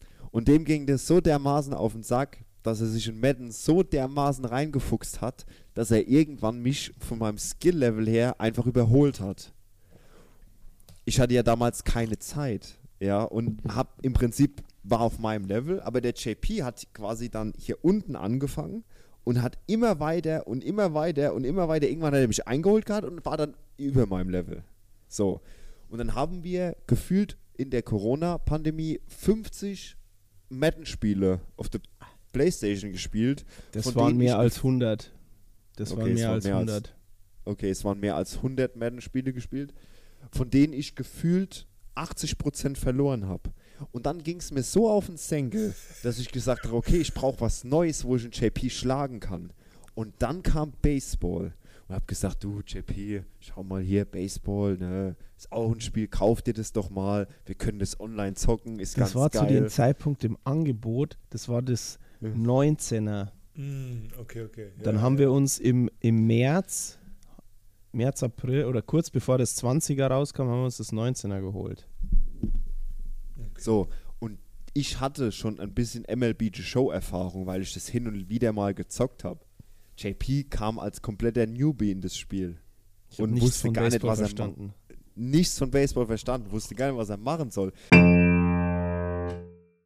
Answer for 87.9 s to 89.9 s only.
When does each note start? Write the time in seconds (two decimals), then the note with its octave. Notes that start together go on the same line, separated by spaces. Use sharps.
87.92 F2 D7 E7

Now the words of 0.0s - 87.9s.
Und dem ging das so dermaßen auf den Sack, dass er sich in Madden so dermaßen reingefuchst hat, dass er irgendwann mich von meinem Skill-Level her einfach überholt hat. Ich hatte ja damals keine Zeit, ja, und hab im Prinzip war auf meinem Level, aber der JP hat quasi dann hier unten angefangen und hat immer weiter und immer weiter und immer weiter, irgendwann hat er mich eingeholt gehabt und war dann über meinem Level. So. Und dann haben wir gefühlt in der Corona-Pandemie 50 Madden-Spiele auf der Playstation gespielt. Das waren mehr als 100. Das Okay, waren mehr waren als mehr als- 100. Okay, es waren mehr als 100 Madden-Spiele gespielt, von denen ich gefühlt 80% verloren habe. Und dann ging es mir so auf den Senkel, dass ich gesagt habe, okay, ich brauche was Neues, wo ich einen JP schlagen kann. Und dann kam Baseball. Und habe gesagt, du JP, schau mal hier, Baseball, ne, ist auch ein Spiel, kauf dir das doch mal. Wir können das online zocken, ist Das ganz war zu geil. dem Zeitpunkt im Angebot, das war das 19er. Mm, okay, okay. Ja, Dann haben ja. wir uns im, im März, März, April oder kurz bevor das 20er rauskam, haben wir uns das 19er geholt. So, und ich hatte schon ein bisschen MLB The Show Erfahrung, weil ich das hin und wieder mal gezockt habe. JP kam als kompletter Newbie in das Spiel Ich und wusste gar nicht, Baseball was er verstanden. ma- nichts von Baseball verstanden, wusste gar nicht, was er machen soll.